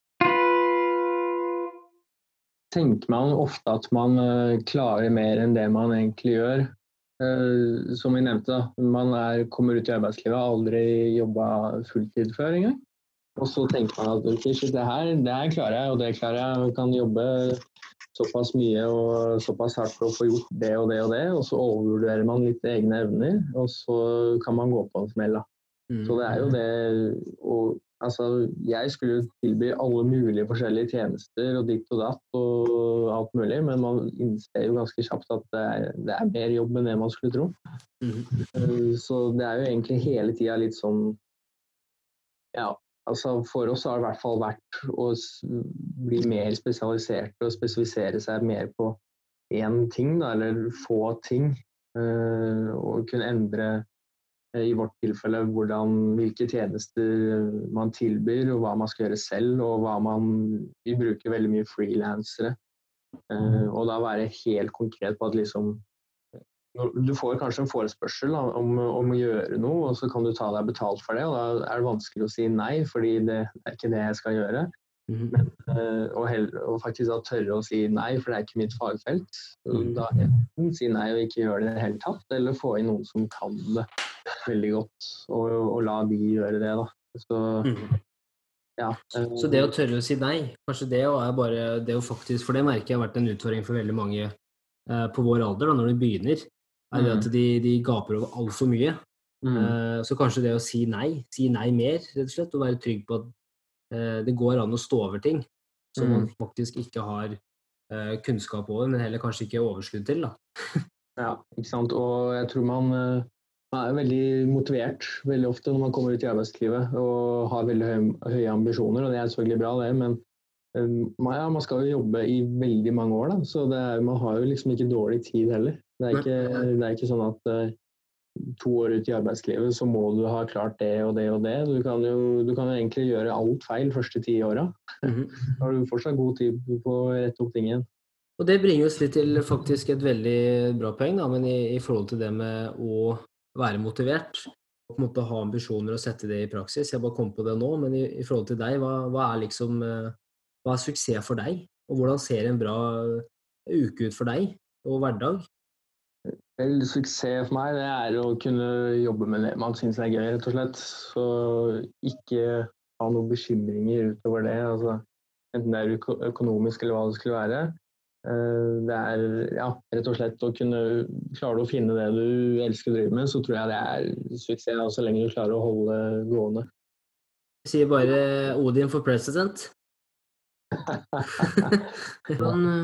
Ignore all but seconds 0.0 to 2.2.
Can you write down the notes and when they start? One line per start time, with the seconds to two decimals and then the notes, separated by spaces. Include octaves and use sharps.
0.21 F4 B4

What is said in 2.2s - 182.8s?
tenker man ofte at man eh, klarer mer enn det man egentlig gjør. Eh, som vi nevnte, man er, kommer ut i arbeidslivet, har aldri jobba fulltid før engang. Og så tenker man at det her, det her klarer jeg, og det klarer jeg. Jeg kan jobbe såpass mye og såpass hardt for å få gjort det og det og det, og så overvurderer man litt egne evner, og så kan man gå på en smell. Mm. Så det er jo det og, Altså, jeg skulle tilby alle mulige forskjellige tjenester og ditt og datt og alt mulig, men man innser jo ganske kjapt at det er, det er mer jobb enn det man skulle tro. Mm. Så det er jo egentlig hele tida litt sånn Ja, altså For oss har det i hvert fall vært å bli mer spesialisert og spesifisere seg mer på én ting, da, eller få ting. Uh, og kunne endre uh, i vårt tilfelle hvordan, hvilke tjenester man tilbyr, og hva man skal gjøre selv. og hva man, Vi bruker veldig mye frilansere. Uh, og da være helt konkret på at liksom du får kanskje en forespørsel om, om, å gjøre noe, og så kan du ta deg betalt for det. og Da er det vanskelig å si nei, fordi det er ikke det jeg skal gjøre. Mm. Men, uh, og, heller, og, faktisk da tørre å si nei, for det er ikke mitt fagfelt. Mm. Da enten si nei og ikke gjøre det i det hele tatt, eller få inn noen som kan det veldig godt, og, og la de gjøre det. da. Så, mm. ja, så det å tørre å si nei, kanskje det er bare det å faktisk For det merker jeg har vært en utfordring for veldig mange uh, på vår alder, da, når du begynner er det at mm. de, de gaper over altfor mye. Mm. Uh, så kanskje det å si nei, si nei mer, rett og slett, og være trygg på at uh, det går an å stå over ting som mm. man faktisk ikke har uh, kunnskap over, men heller kanskje ikke overskudd til. da. ja, ikke sant. Og jeg tror man, man, er veldig motivert veldig ofte når man kommer ut i arbeidslivet og har veldig høye, høye ambisjoner, og det er selvfølgelig bra, det. men ja, man skal jo jobbe i veldig mange år, da, så er, man har jo liksom ikke dårlig tid heller. Det er ikke, det er ikke sånn at uh, to år ut i arbeidslivet så må du ha klart det og det og det. Du kan jo, du kan jo egentlig gjøre alt feil første ti åra. Mm -hmm. Da har du fortsatt god tid på å rette opp ting igjen. Og Det bringer oss litt til faktisk et veldig bra poeng, da, men i, i, forhold til det med å være motivert på en måte ha ambisjoner og sette det i praksis. Jeg bare kom på det nå, men i, i forhold til deg, hva, hva, er liksom eh, hva er suksess for deg? Og hvordan ser en bra uke ut for deg og hverdag? Vel, suksess for meg det er å kunne jobbe med det man syns er gøy, rett og slett. Så ikke ha noen bekymringer utover det. Altså, enten det er økonomisk eller hva det skulle være. Eh, det er ja, rett og slett å kunne klare å finne det du elsker å drive med, så tror jeg det er suksess, så lenge du klarer å holde gående. Jeg sier bare Odin for president hvordan,